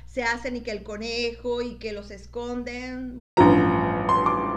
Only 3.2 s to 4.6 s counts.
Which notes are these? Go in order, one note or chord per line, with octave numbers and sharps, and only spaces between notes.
A1 G2 F3 A#5
C6
D6